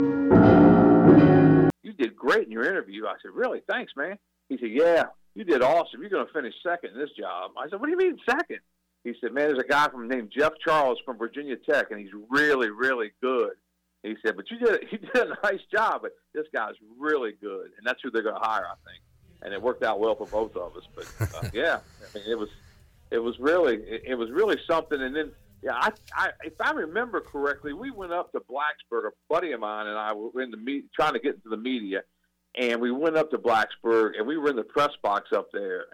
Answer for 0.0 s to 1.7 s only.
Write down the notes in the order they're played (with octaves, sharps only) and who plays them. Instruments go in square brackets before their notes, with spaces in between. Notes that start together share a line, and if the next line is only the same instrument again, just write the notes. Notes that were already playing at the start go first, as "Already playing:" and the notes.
Already playing: [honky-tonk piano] C#3 C#4 A#4
A#1 G#2 F#3
D#3 F#3 C#4 F#4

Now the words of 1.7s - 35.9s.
you did great in your interview. I said, really? Thanks, man. He said, yeah, you did awesome. You're going to finish second in this job. I said, what do you mean second? He said, man, there's a guy from named Jeff Charles from Virginia Tech, and he's really, really good he said, "But you did you did a nice job, but this guy's really good, and that's who they're going to hire, I think." And it worked out well for both of us. But uh, yeah, I mean, it was it was really it, it was really something. And then yeah, I, I if I remember correctly, we went up to Blacksburg. A buddy of mine and I were in the meet, trying to get into the media, and we went up to Blacksburg, and we were in the press box up there,